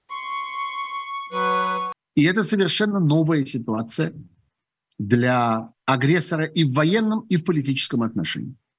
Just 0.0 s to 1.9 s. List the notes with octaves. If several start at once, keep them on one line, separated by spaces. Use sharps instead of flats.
C6 C#6
F#3 B4 C#6